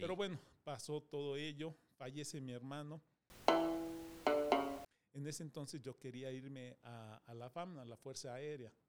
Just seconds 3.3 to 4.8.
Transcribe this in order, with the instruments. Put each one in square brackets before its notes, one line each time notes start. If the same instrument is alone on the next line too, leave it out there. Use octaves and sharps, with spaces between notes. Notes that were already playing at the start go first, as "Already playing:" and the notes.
[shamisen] E3
D3
C#3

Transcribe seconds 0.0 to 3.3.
Pero bueno, pasó todo ello, fallece mi hermano.